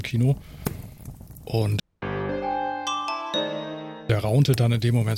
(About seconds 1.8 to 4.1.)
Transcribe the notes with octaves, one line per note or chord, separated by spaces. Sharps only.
G1 G4
D4 C5
C5 G5 G#5
C6 D6 E7
E4 A5
D#3 A3 D#4 G#4 C5 D5 D#5